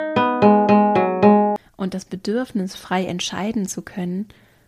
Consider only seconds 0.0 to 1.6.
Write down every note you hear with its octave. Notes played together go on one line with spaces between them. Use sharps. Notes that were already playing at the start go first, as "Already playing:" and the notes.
Already playing: D#4
B3
G#3
G#3
F#3
G#3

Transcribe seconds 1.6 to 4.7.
und das Bedürfnis frei entscheiden zu können,